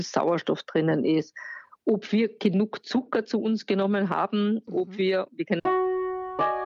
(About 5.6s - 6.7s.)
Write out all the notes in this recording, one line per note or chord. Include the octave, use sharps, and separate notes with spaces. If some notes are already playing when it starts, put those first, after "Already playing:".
F#4
D5 D#5 G#5